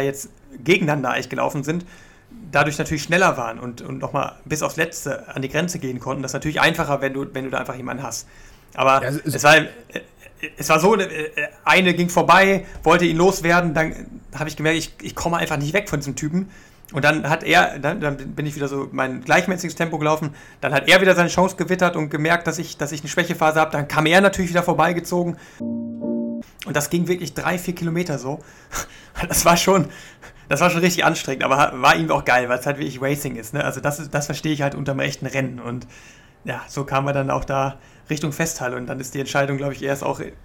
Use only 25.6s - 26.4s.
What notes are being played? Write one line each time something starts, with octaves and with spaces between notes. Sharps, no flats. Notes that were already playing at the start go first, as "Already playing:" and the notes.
Already playing: F3 A#3 D4
F3 A#3 D4